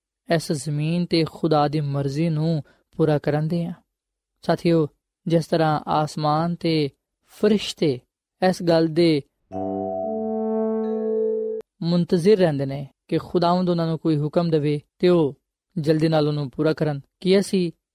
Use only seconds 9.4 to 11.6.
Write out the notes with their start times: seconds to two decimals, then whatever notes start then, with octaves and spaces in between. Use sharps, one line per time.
9.52 G2 E5 F#5
10.05 A3
10.83 G#4 A4 B4